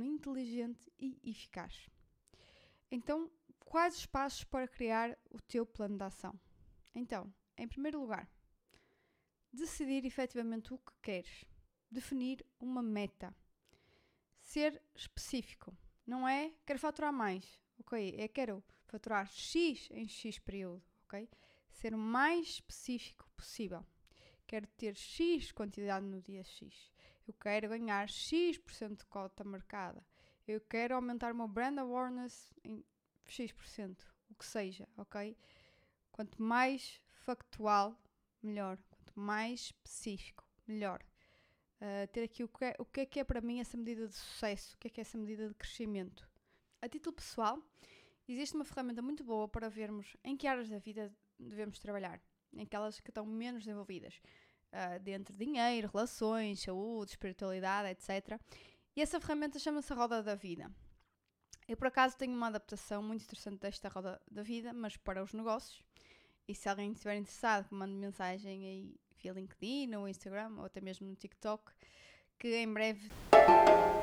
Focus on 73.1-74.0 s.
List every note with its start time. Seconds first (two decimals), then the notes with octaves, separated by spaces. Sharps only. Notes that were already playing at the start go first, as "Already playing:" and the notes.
73.33 A4 C#5 D5 E5 F5 G#5
73.48 F4 G4 A5
73.67 D#3 F3 G#3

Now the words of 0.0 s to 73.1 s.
inteligente e eficaz. Então, quais os passos para criar o teu plano de ação? Então, em primeiro lugar, decidir efetivamente o que queres, definir uma meta, ser específico. Não é quero faturar mais, ok? É quero faturar X em X período, ok? Ser o mais específico possível. Quero ter X quantidade no dia X. Eu quero ganhar X% de cota marcada. Eu quero aumentar o meu brand awareness em X%, o que seja, ok? Quanto mais factual, melhor. Quanto mais específico, melhor. Uh, ter aqui o que, é, o que é que é para mim essa medida de sucesso, o que é que é essa medida de crescimento. A título pessoal, existe uma ferramenta muito boa para vermos em que áreas da vida devemos trabalhar, em aquelas que estão menos desenvolvidas, uh, dentro de dinheiro, relações, saúde, espiritualidade, etc. E essa ferramenta chama-se Roda da Vida. Eu, por acaso, tenho uma adaptação muito interessante desta Roda da Vida, mas para os negócios. E se alguém estiver interessado, mande mensagem aí via LinkedIn ou Instagram ou até mesmo no TikTok, que em breve